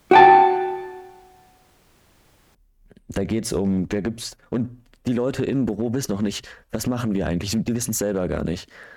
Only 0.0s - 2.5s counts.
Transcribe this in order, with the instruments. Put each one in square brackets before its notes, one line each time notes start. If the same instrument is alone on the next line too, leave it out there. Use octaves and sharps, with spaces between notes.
[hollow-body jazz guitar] F#4 G5 A5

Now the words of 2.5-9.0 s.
da geht's um, da gibt's, und die Leute im Büro wissen noch nicht, was machen wir eigentlich? Die wissen es selber gar nicht.